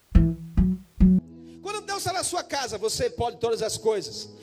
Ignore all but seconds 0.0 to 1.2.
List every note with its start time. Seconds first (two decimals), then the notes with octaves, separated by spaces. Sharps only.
0.15 E3
0.57 F#3
1.00 F#3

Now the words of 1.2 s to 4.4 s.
Quando Deus está na sua casa, você pode todas as coisas.